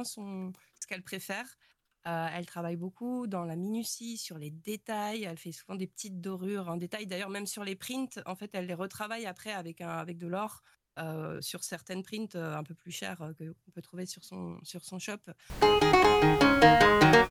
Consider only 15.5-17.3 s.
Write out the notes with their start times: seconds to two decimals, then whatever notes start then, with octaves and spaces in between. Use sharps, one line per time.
15.61 G#2 G#4
15.81 D#3 G#4
15.93 F#4
16.02 G#2 G#4
16.22 D#3
16.41 G#2 C#4
16.62 D#3 A#3
16.80 G#2 G#3
17.01 D#3 F#3
17.13 A#3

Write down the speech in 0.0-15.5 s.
son, ce qu'elle préfère. elle travaille beaucoup dans la minutie, sur les détails. Elle fait souvent des petites dorures en détail. D'ailleurs, même sur les prints, en fait, elle les retravaille après avec, un, avec de l'or sur certaines prints un peu plus chères que qu'on peut trouver sur son, sur son shop.